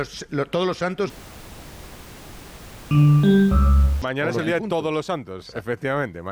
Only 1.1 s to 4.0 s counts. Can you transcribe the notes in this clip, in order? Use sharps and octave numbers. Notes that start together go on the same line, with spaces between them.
D3
G3
C#2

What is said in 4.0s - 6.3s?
Mañana es el Día de todos los santos, efectivamente.